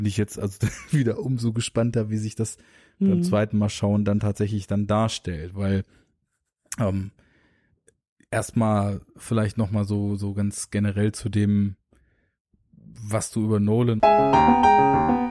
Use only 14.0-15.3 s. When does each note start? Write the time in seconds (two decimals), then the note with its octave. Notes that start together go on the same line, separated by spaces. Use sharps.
14.03 G#3 E5 G#5
14.18 C#3
14.33 D#2 G5 A#5
14.48 B3
14.63 G#3 G5 A#5
14.78 C#3
14.93 D#2
15.09 B3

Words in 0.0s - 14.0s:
ich jetzt also wieder umso gespannter, wie sich das mhm. beim zweiten Mal schauen dann tatsächlich dann darstellt, weil ähm, erstmal vielleicht noch mal so so ganz generell zu dem, was du über Nolan